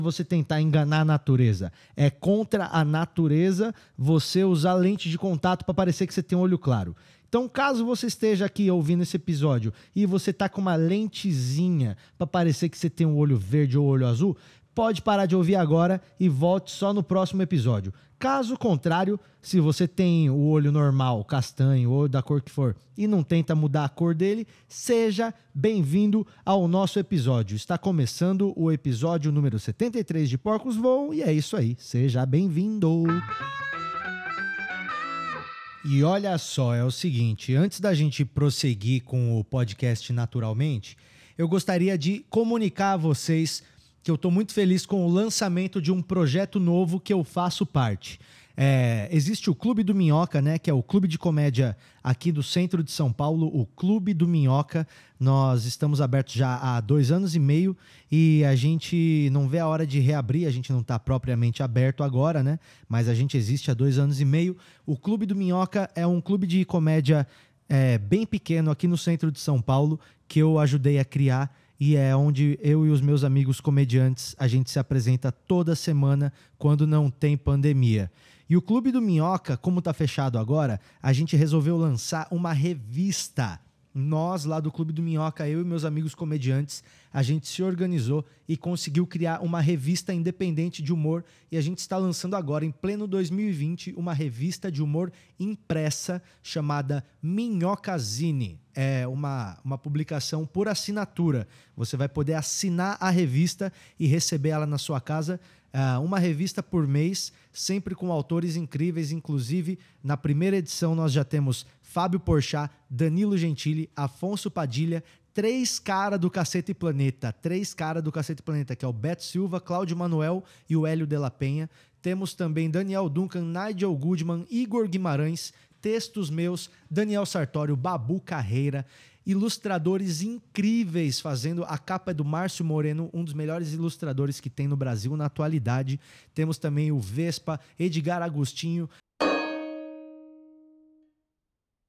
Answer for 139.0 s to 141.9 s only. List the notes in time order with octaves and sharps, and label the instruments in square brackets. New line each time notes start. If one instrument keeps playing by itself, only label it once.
[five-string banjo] D#4 C#5